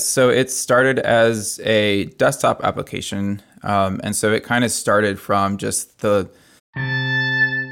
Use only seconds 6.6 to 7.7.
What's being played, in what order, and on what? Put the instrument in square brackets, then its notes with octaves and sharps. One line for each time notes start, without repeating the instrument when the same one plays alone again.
[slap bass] C3 [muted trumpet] A5